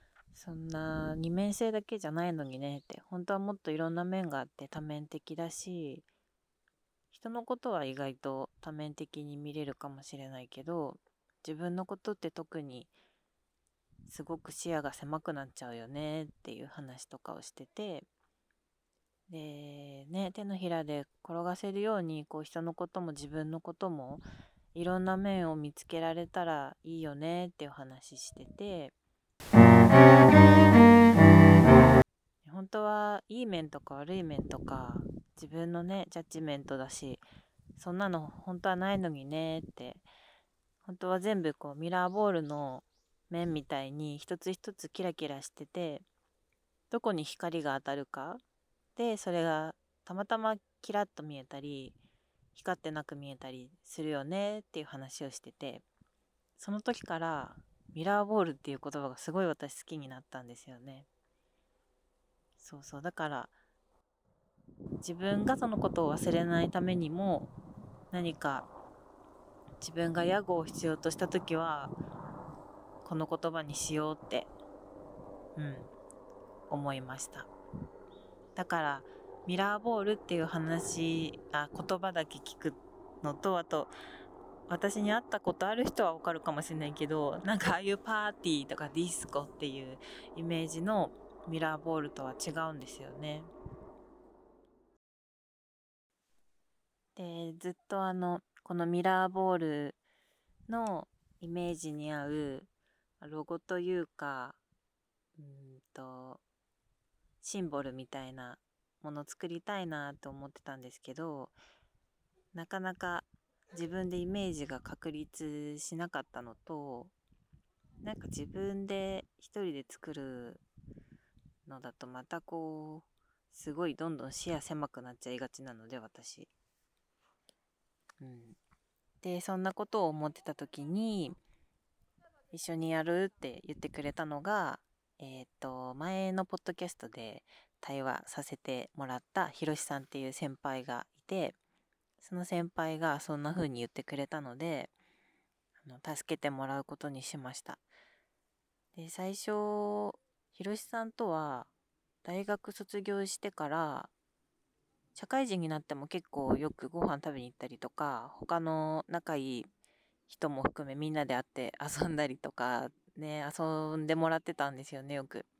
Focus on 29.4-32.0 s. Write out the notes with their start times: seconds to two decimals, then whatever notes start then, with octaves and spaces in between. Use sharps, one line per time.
29.53 F#2 A#2
29.92 C3 C#4
30.31 G2 D#4
30.72 A#3
31.15 G2 E3
31.65 D#2 C3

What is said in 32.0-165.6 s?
本当はいい面とか悪い面とか自分のね、ジャッジメントだし、そんなの本当はないのにねって、本当は全部こうミラーボールの面みたいに一つ一つキラキラしてて、どこに光が当たるかで、それがたまたまキラッと見えたり、光ってなく見えたりするよねっていう話をしてて、その時からミラーボールっていう言葉がすごい私好きになったんですよね。そうそう。だから、自分がそのことを忘れないためにも、何か自分が屋号を必要としたときは、この言葉にしようって、うん、思いました。だから、ミラーボールっていう話、あ、言葉だけ聞くのと、あと、私に会ったことある人はわかるかもしれないけど、なんかああいうパーティーとかディスコっていうイメージのミラーボールとは違うんですよね。で、ずっとあの、このミラーボールのイメージに合うロゴというか、うんと、シンボルみたいなもの作りたいなと思ってたんですけど、なかなか自分でイメージが確立しなかったのと、なんか自分で一人で作るのだとまたこう、すごいどんどん視野狭くなっちゃいがちなので、私。うん。で、そんなことを思ってた時に、一緒にやるって言ってくれたのが、えっ、ー、と、前のポッドキャストで対話させてもらったひろしさんっていう先輩がいて、その先輩がそんな風に言ってくれたので、あの助けてもらうことにしました。で、最初、ひろしさんとは大学卒業してから社会人になっても結構よくご飯食べに行ったりとか、他の仲いい人も含めみんなで会って遊んだりとか、ね、遊んでもらってたんですよね、よく。